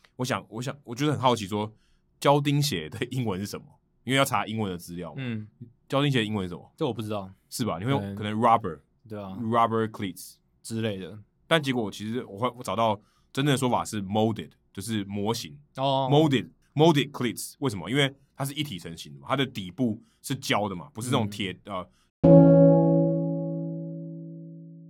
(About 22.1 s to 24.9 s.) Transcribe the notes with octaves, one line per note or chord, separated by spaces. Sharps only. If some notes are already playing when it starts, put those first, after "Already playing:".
E3 C#4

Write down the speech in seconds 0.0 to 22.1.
我想，我想，我觉得很好奇，说胶钉鞋的英文是什么？因为要查英文的资料。嗯，胶钉鞋的英文是什么？这我不知道，是吧？你会用可能 rubber，对啊，rubber cleats 之类的。但结果其实我会我找到 真正的说法是 molded，就是模型哦，molded molded cleats。为什么？因为它是一体成型的嘛，它的底部是胶的嘛，不是这种铁、嗯、呃